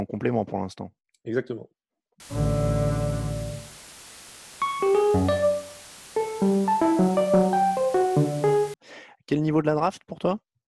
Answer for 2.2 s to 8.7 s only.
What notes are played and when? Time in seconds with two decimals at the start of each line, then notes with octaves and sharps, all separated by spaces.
2.32 A1 D3
4.62 C#6
4.82 G4
4.95 G#4
5.14 F#2
5.29 D5
6.16 A4
6.42 G3
6.68 A5
6.81 E4
6.99 F#3
7.17 D5
7.34 F#3
7.53 G5
7.77 C5
7.94 F#4
8.17 D3
8.44 G#4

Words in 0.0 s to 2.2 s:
est en complément pour l'instant. Exactement.